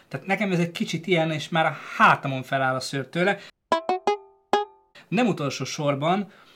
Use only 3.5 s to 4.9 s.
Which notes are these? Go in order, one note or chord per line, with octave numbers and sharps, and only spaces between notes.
E4
F#4
G#4
G#4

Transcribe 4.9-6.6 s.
Nem utolsó sorban,